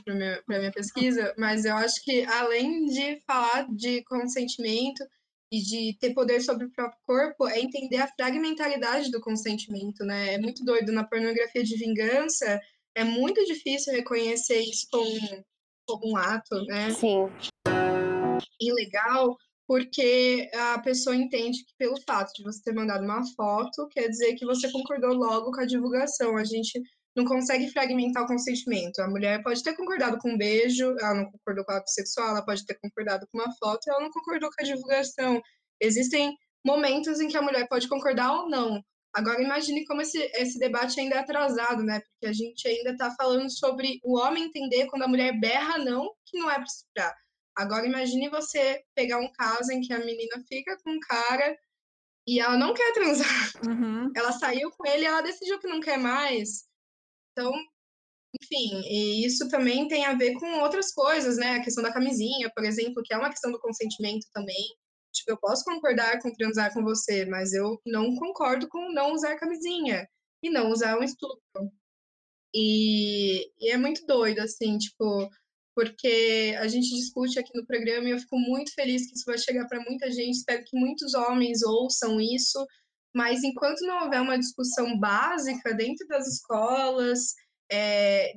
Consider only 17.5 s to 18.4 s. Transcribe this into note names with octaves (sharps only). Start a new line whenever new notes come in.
G#2 E3 F#3 C#4 E4
E3 B3 E4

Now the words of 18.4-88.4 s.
Ilegal, porque a pessoa entende que pelo fato de você ter mandado uma foto, quer dizer que você concordou logo com a divulgação. A gente não consegue fragmentar o consentimento. A mulher pode ter concordado com um beijo, ela não concordou com o ato sexual, ela pode ter concordado com uma foto, ela não concordou com a divulgação. Existem momentos em que a mulher pode concordar ou não. Agora imagine como esse, esse debate ainda é atrasado, né? Porque a gente ainda está falando sobre o homem entender quando a mulher berra não, que não é para estuprar. Agora imagine você pegar um caso em que a menina fica com um cara e ela não quer transar. Uhum. Ela saiu com ele e ela decidiu que não quer mais. Então, enfim, e isso também tem a ver com outras coisas, né? A questão da camisinha, por exemplo, que é uma questão do consentimento também. Tipo, eu posso concordar com transar com você, mas eu não concordo com não usar camisinha e não usar um estupro. E, e é muito doido, assim, tipo, porque a gente discute aqui no programa e eu fico muito feliz que isso vai chegar para muita gente. Espero que muitos homens ouçam isso mas enquanto não houver uma discussão básica dentro das escolas, é,